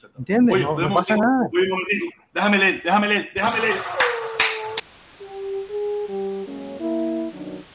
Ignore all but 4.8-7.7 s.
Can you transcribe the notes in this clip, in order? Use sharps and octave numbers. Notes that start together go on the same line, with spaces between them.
G4
G#4
G3 G4
F#2 G#3 A#3 C#4
A#3 E4
F#2 B2 D#3 F#3 D4 D#4